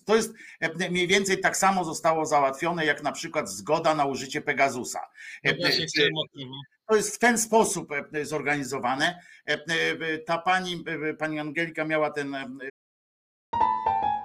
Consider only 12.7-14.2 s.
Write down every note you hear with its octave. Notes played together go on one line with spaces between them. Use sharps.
A#5
A5 B5
G5 A5
G#5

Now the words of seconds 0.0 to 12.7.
To jest e, mniej więcej tak samo zostało załatwione, jak na przykład zgoda na użycie Pegasusa. No ja się chciałem to jest w ten sposób e, zorganizowane. E, e, ta pani, pani Angelika miała ten